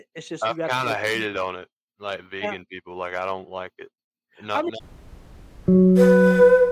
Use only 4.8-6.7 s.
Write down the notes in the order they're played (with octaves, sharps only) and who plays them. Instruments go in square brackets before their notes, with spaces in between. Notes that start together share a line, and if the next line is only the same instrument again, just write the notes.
[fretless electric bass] F#3
[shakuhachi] B4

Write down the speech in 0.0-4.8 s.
it. It's just I've gotta- kind of hated on it, like vegan people. Like I don't like it. Not, I mean,